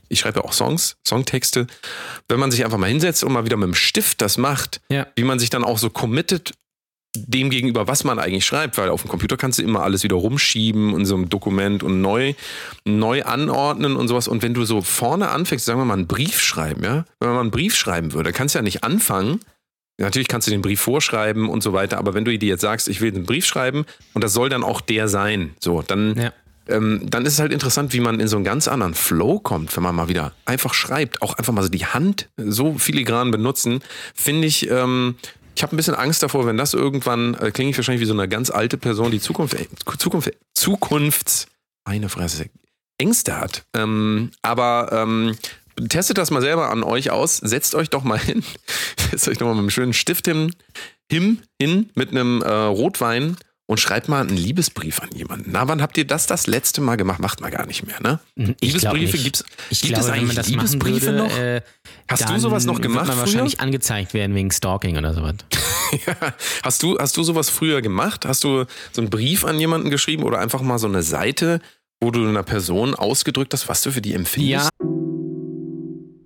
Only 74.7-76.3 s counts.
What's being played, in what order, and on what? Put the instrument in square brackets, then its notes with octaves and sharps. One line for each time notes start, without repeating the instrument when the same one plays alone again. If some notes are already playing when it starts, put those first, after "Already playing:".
[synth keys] D#3 F3 C4 D#4 E4 F#4